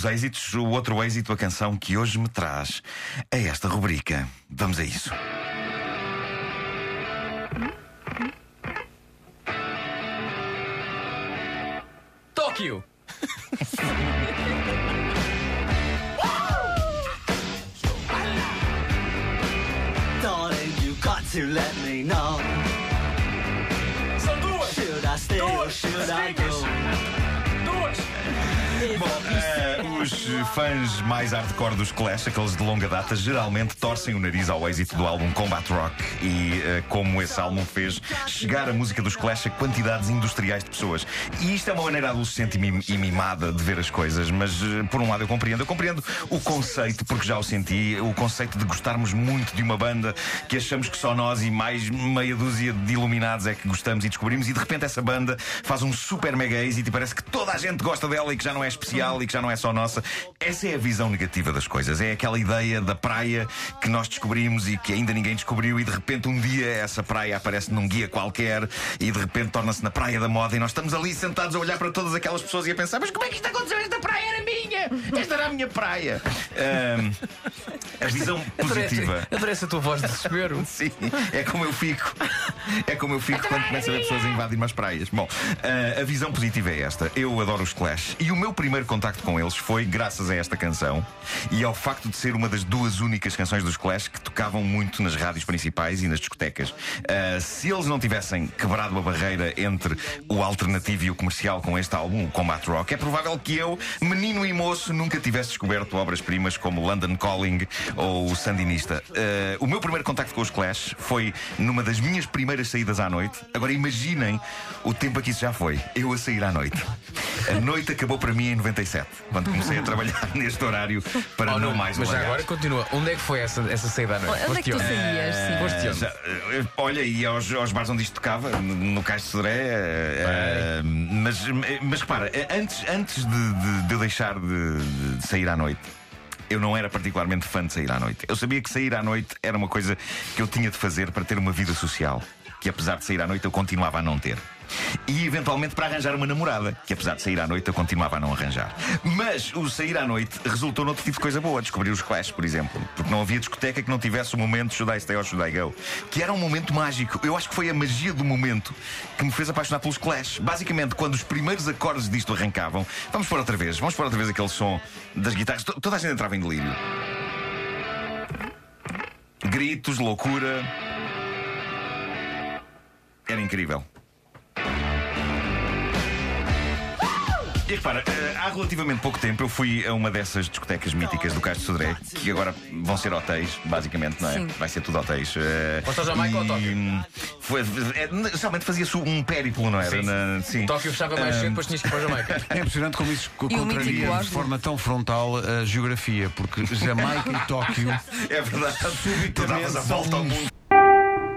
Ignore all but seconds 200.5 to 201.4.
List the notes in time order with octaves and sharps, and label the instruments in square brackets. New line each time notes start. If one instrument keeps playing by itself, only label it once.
[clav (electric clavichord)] G4